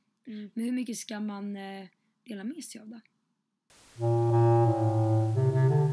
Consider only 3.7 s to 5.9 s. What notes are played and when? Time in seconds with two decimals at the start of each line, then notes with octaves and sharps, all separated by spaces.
3.98 A#2
4.31 A#2
4.66 A2
5.35 C3
5.52 C3
5.69 D3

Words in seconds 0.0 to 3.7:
Mm. Men hur mycket ska man eh, dela med sig av då?